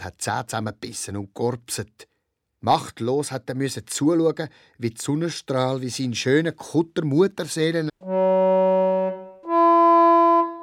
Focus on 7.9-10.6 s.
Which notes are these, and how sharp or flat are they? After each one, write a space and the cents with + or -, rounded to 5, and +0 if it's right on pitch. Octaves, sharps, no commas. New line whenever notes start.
F#3 +30
E4 +40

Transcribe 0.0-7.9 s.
hat Zähne zusammengebissen und gorpset. Machtlos hat er müssen zuschauen, wie die Sonnenstrahl wie sein schöner Kutter Mutterseelen